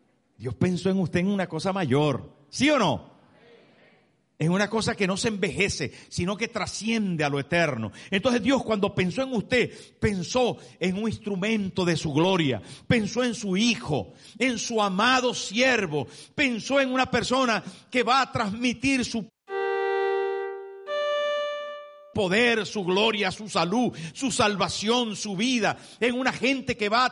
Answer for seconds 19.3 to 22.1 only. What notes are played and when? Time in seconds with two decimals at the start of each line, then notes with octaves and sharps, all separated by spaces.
19.49 G4 A#4
20.88 D5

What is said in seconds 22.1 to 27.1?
poder, su gloria, su salud, su salvación, su vida, en una gente que va a